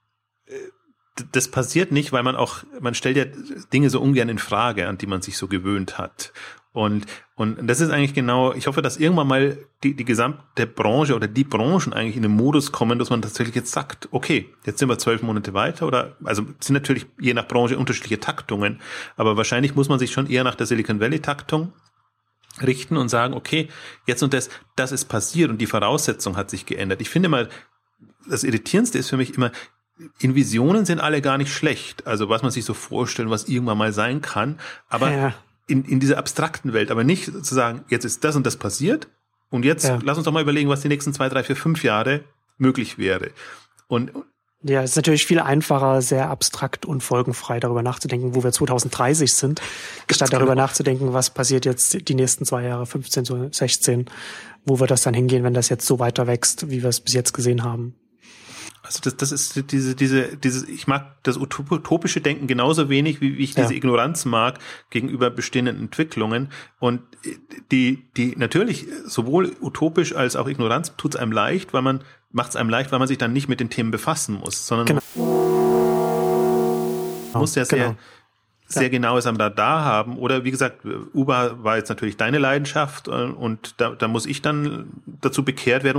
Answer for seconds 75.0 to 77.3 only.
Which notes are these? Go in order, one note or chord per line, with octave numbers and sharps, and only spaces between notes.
E3 A#3 F#4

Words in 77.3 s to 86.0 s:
man muss ja sehr, genau sehr genaues am Radar haben. Oder wie gesagt, Uber war jetzt natürlich deine Leidenschaft äh, und da, da muss ich dann dazu bekehrt werden.